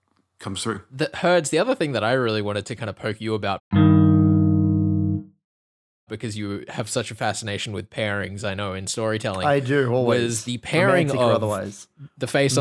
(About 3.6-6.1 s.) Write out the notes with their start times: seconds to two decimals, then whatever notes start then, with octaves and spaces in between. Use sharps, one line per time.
3.73 G2 D#3